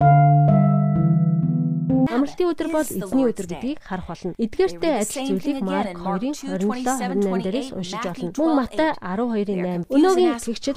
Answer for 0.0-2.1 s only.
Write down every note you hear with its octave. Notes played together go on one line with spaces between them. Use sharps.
D3 F5
G3 E5
E3
B3
C4